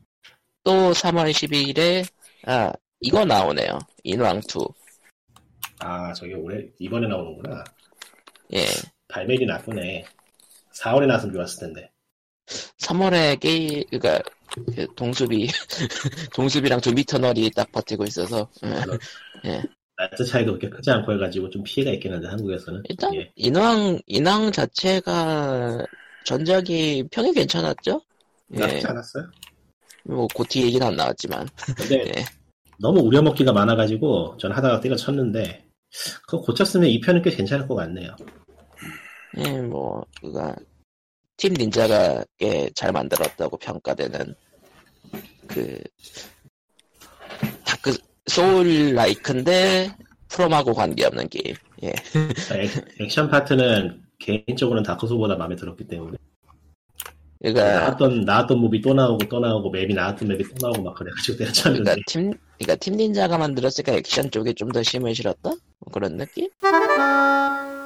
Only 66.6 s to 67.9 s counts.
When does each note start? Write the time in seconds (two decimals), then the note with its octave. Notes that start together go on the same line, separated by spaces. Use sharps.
66.64 G4
66.72 E4
66.80 A4
66.89 D5
66.97 C#4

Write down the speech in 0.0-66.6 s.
또 3월 12일에, 아, 이거 나오네요. 인왕 2. 아 저게 올해 이번에 나오는구나. 예. 발매일이 나쁘네. 4월에 나왔으면 좋았을 텐데. 3월에 게임, 그니까, 그 동수비, 동수비랑 좀미터널이 딱 버티고 있어서, 예. 나트 차이도 그렇게 크지 않고 해가지고 좀 피해가 있긴 한데 한국에서는. 일단, 예. 인왕, 인왕 자체가 전작이 평이 괜찮았죠? 예. 나쁘지 않았어요. 뭐, 고티 얘기는 안 나왔지만, 근데 예. 너무 우려먹기가 많아가지고 전 하다가 때려쳤는데 그거 고쳤으면 이 편은 꽤 괜찮을 것 같네요. 예, 뭐, 그가, 팀 닌자가 꽤 잘 만들었다고 평가되는, 그, 다크, soul like인데, 프롬하고 관계없는 게임. 예. 액- 액션 파트는 개인적으로는 다크소보다 마음에 들었기 때문에 그러니까, 나왔던 나왔던 몹이 또 나오고 또 나오고 맵이 나왔던 맵이 또 나오고 막 그래가지고 때려쳤는데 그러니까 팀, 그러니까 팀 닌자가 만들었으니까 액션 쪽에 좀더 힘을 실었다? 뭐 그런 느낌?